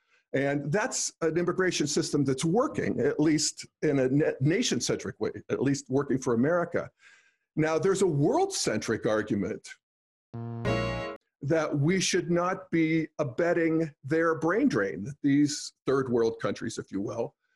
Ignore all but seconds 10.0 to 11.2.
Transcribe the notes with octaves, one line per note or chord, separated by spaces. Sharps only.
A#2
A#1 G#3 A#3 E4 C#5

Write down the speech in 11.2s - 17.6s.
that we should not be abetting their brain drain. These third world countries, if you will,